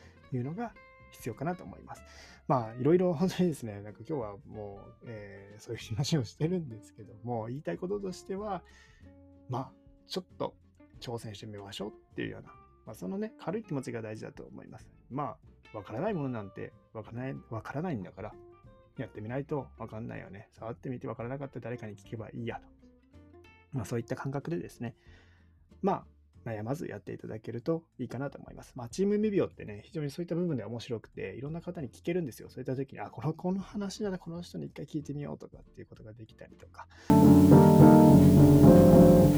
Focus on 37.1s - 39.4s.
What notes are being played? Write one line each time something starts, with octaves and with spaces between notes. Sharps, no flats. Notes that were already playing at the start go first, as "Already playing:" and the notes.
Already playing: F#2 D3 A3
F#2 D3 A3
D#3 G3 A#3 D#4 A4
D#3 G3 A#3 D#4 A4
F#1 F#2 D3
F#1 F#2 D3
A1 G2 F#3 C4
A1 G2 F#3 C4
D3